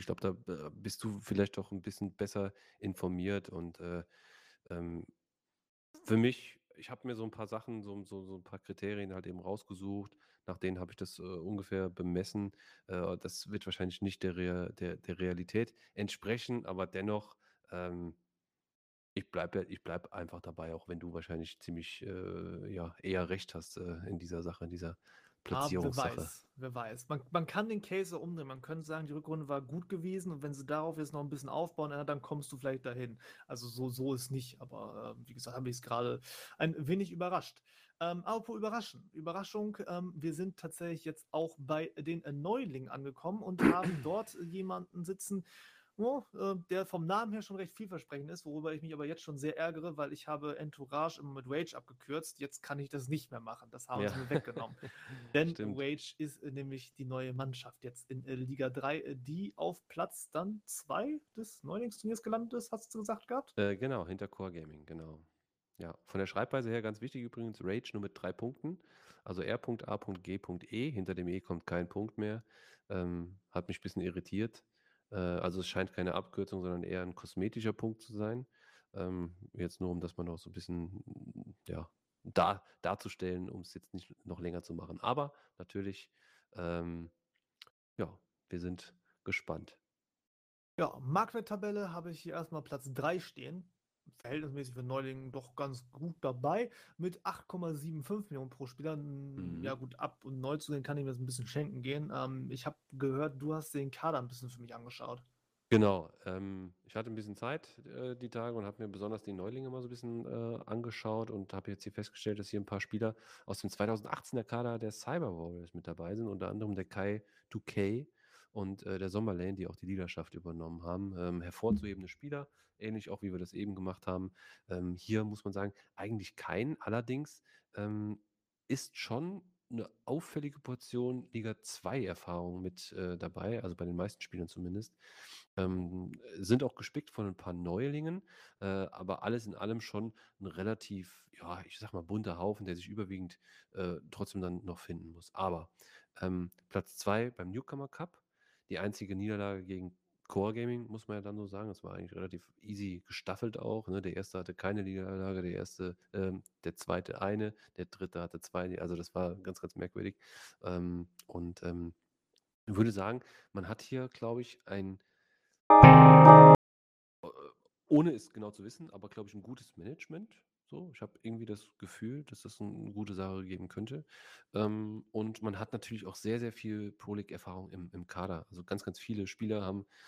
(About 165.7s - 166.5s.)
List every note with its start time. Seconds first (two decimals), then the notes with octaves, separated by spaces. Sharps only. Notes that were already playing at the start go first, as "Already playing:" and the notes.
Already playing: D#4 G#4 D5
165.82 C3 D#3 C4
166.25 D#4 G#4 D5